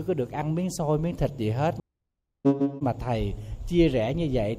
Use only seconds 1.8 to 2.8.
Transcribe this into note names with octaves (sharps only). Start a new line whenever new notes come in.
C#3
C#3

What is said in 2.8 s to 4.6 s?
mà thầy chia rẽ như vậy